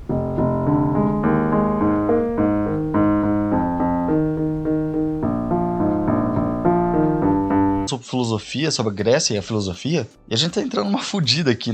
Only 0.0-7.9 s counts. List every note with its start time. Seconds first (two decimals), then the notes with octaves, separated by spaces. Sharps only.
0.09 F1
0.38 F1
0.66 D3
0.95 G#3
1.23 D#2
1.52 G#3
1.81 G#2
2.09 A#3
2.38 G#2
2.66 D#3
2.94 G#2
3.23 G#2
3.52 F2
3.80 F2
4.08 D#3
4.37 D#3
4.65 D#3
4.94 D#3
5.23 A#1
5.51 F3
5.80 G#2
6.08 A#1
6.36 A#1
6.65 F3
6.94 D#3
7.22 G2
7.50 G2